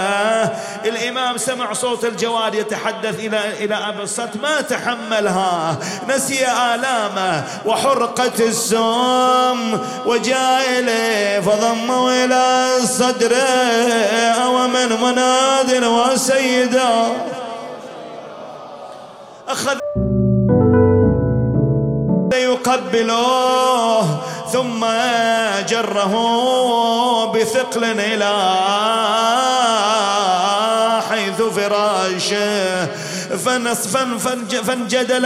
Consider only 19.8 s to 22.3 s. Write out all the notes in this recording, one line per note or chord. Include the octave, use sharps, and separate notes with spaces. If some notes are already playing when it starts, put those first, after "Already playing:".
Already playing: D5
C#2 B2 G3
G2 E3 B3 D4 B4
A4
B4
C#2 B2 A3 C#4
C#3 E3 A3 D4
F#3 A3 D4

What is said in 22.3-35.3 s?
يقبله ثم جره بثقل إلى حيث فراشه. فانجدل